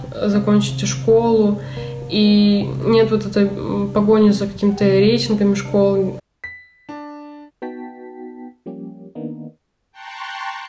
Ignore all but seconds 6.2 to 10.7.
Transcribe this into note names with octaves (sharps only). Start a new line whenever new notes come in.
B6
D4
B3 D#4 F#4 G5 A5 B6
F3 G3 A#3 C#4 G4
D#3 A#3 B3 D4 D#4
G5 A5 A#5 C6 C#6 F#6